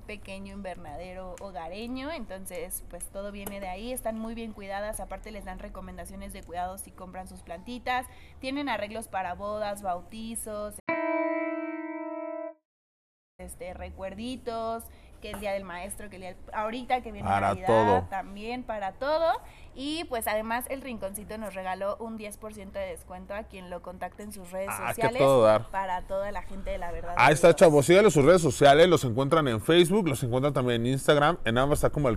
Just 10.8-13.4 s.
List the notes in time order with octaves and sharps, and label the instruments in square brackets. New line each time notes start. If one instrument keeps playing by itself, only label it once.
[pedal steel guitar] D#4 E4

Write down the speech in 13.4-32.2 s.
este recuerditos, que el día del maestro, que el día del- ahorita que viene Para Navidad, todo. también para todo y pues además el rinconcito nos regaló un 10% de descuento a quien lo contacte en sus redes Ah, sociales todo dar. para toda la gente de la verdad. Ahí está, chavos. Síganle sus redes sociales. Los encuentran en Facebook. Los encuentran también en Instagram. En ambas está como el